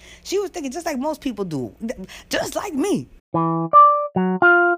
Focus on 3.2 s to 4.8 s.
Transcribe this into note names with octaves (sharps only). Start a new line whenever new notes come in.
E3
D5
F#3
F4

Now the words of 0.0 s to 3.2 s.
She was thinking just like most people do, just like me.